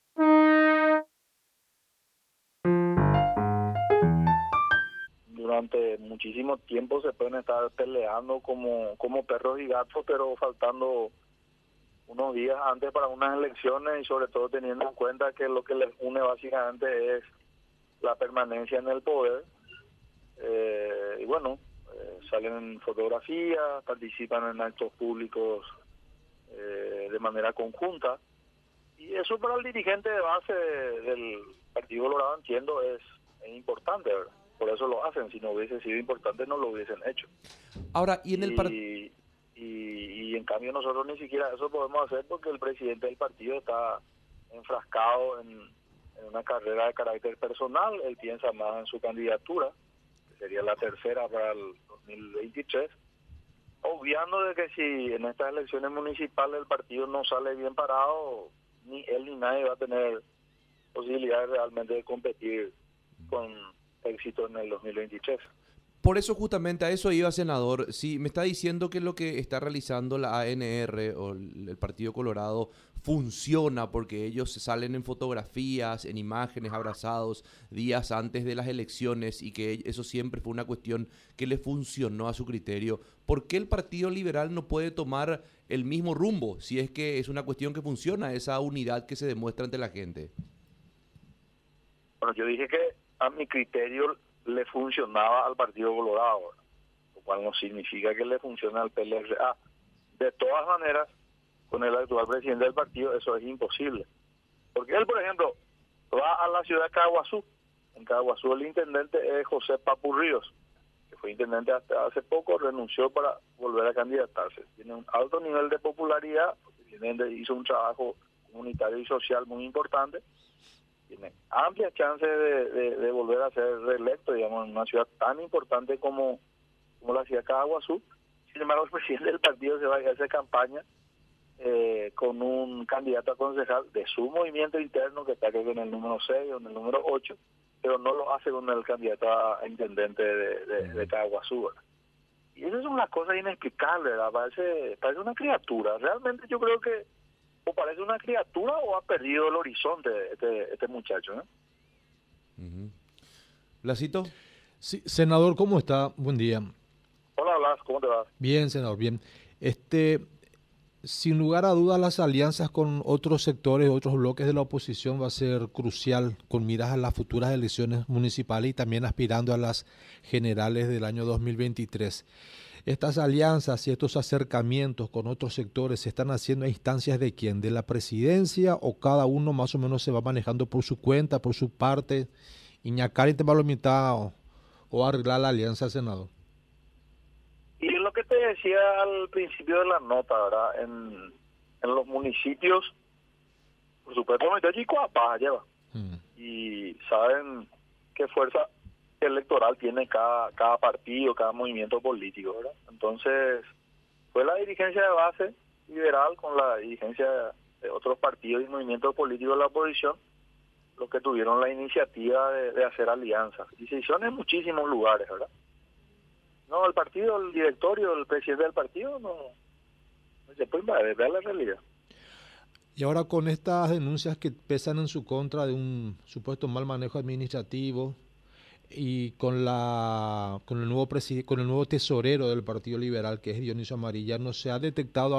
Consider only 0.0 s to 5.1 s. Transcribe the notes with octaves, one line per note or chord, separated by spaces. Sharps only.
D#4
F3
G1
F5
G#2
F5
G#4
E2
A5
D6
G6